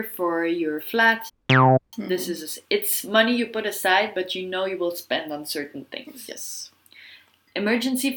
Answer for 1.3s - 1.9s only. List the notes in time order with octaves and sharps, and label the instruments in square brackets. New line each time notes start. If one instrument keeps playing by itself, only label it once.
[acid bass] C3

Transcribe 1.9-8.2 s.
this Mhm. is it's money you put aside but you know you will spend on certain things. Yes. Emergency